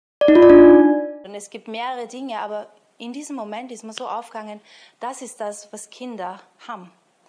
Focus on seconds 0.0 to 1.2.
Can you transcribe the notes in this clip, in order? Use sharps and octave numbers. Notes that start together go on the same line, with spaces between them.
D5
D#4
F4
D5
D4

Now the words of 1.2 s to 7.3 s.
Und es gibt mehrere Dinge, aber in diesem Moment ist mir so aufgegangen, das ist das, was Kinder haben.